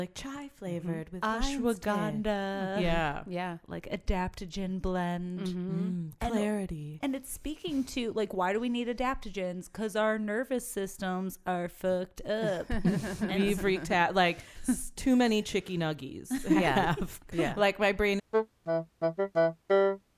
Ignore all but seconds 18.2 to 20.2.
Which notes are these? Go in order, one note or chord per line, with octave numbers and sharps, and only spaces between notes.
A3
E3
E3
G3
E3
G3